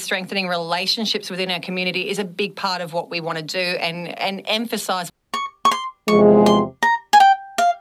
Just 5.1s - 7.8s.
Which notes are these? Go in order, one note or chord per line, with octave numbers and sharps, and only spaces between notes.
C#6
C#6
C6
E2 C3 F3 G#3 C#6
C6
A#5
G#5
G5
F5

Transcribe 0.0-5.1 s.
strengthening relationships within our community is a big part of what we want to do and and emphasize